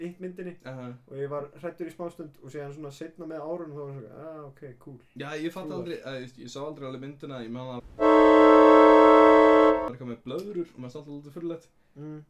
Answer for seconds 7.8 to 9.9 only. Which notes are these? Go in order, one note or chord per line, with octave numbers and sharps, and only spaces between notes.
D#4 A4 C5 C#5 E5